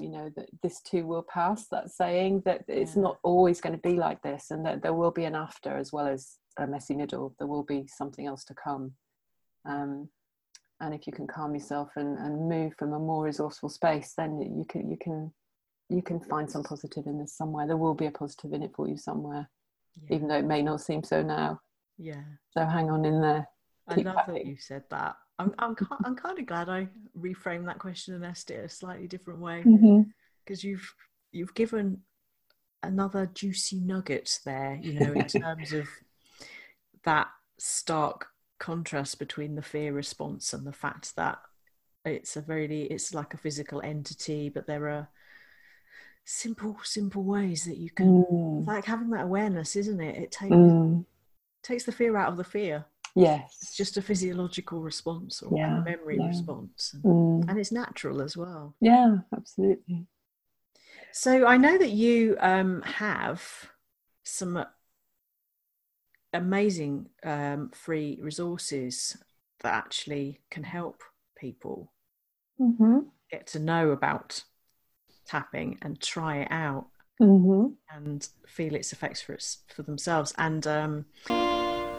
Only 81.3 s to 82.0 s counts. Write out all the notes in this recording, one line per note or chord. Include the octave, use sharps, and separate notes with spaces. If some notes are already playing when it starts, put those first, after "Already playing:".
Already playing: A#3 D4 F4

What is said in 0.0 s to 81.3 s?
You know that this too will pass. That saying that it's yeah. not always going to be like this, and that there will be an after as well as a messy middle. There will be something else to come. Um, and if you can calm yourself and, and move from a more resourceful space, then you can you can you can find some positive in this somewhere. There will be a positive in it for you somewhere, yeah. even though it may not seem so now. Yeah. So hang on in there. I love that you said that I'm I'm I'm kind of glad I reframed that question and asked it a slightly different way because mm-hmm. you've you've given another juicy nugget there, you know, in terms of that stark contrast between the fear response and the fact that it's a very it's like a physical entity, but there are simple simple ways that you can mm. like having that awareness, isn't it? It takes mm. takes the fear out of the fear. Yes. It's just a physiological response or yeah, a memory yeah. response. And, mm. and, it's natural as well. Yeah, absolutely. So I know that you um, have some amazing um, free resources that actually can help people mm-hmm. get to know about tapping and try it out mm-hmm. and feel its effects for its, for themselves. And um,